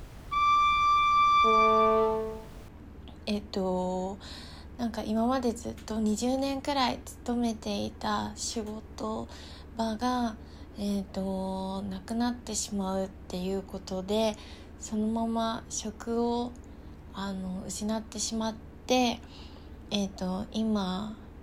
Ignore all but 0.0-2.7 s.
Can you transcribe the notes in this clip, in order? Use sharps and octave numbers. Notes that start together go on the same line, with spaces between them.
D6
A3